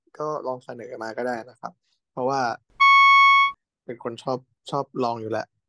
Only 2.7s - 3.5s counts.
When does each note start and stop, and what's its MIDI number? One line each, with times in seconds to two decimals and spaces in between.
2.81 3.46 85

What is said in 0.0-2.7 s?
ก็ลองเสนอมาก็ได้นะครับเพราะว่า